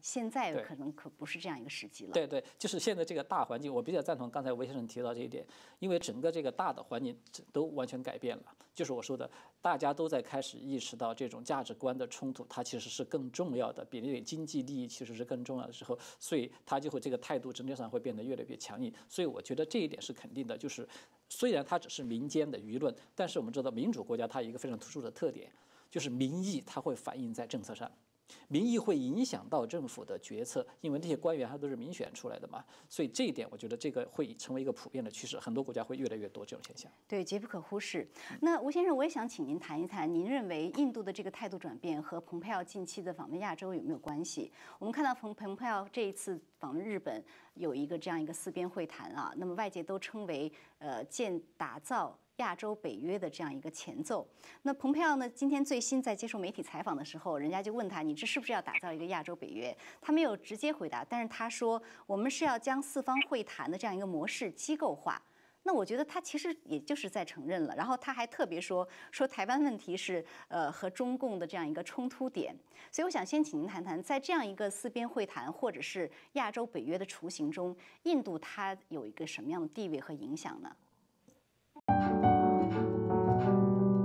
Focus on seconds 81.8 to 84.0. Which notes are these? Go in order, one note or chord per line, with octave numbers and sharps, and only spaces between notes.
G2 G5
F#3 A3
G2 F#5
F#3 A3
A2
F#3 A3
A2
F#3 A3
B2 F#5
G3
B2
G3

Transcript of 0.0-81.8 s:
现在可能可不是这样一个时机了。对对，就是现在这个大环境，我比较赞同刚才韦先生提到这一点，因为整个这个大的环境都完全改变了。就是我说的，大家都在开始意识到这种价值观的冲突，它其实是更重要的，比那个经济利益其实是更重要的时候，所以他就会这个态度整体上会变得越来越强硬。所以我觉得这一点是肯定的，就是。虽然它只是民间的舆论，但是我们知道民主国家它有一个非常突出的特点，就是民意它会反映在政策上。民意会影响到政府的决策，因为那些官员他都是民选出来的嘛，所以这一点我觉得这个会成为一个普遍的趋势，很多国家会越来越多这种现象。对，绝不可忽视。那吴先生，我也想请您谈一谈，您认为印度的这个态度转变和蓬佩奥近期的访问亚洲有没有关系？我们看到蓬蓬佩奥这一次访问日本，有一个这样一个四边会谈啊，那么外界都称为呃建打造。亚洲北约的这样一个前奏，那蓬佩奥呢？今天最新在接受媒体采访的时候，人家就问他：“你这是不是要打造一个亚洲北约？”他没有直接回答，但是他说：“我们是要将四方会谈的这样一个模式机构化。”那我觉得他其实也就是在承认了。然后他还特别说：“说台湾问题是呃和中共的这样一个冲突点。”所以我想先请您谈谈，在这样一个四边会谈或者是亚洲北约的雏形中，印度它有一个什么样的地位和影响呢？